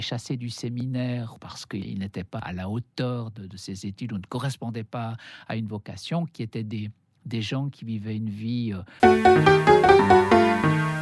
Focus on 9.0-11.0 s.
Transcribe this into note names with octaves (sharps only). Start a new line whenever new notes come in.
A3 F#4
F#4
D#3
G4
F#3 G#4
F#4
G4
G2
F#4
A3 F4
D#3